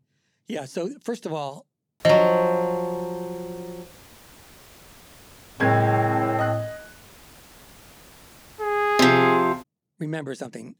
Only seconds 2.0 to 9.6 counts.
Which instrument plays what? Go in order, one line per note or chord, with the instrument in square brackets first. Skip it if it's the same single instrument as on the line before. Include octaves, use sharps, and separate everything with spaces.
[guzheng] F3 F#3 [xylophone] D#5
[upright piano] F#1 G#3 G#6 [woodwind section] A2 C4
[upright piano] D#5 F#6
[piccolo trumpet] G#4
[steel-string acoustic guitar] C3 F3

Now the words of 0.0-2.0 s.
Yeah. So, first of all,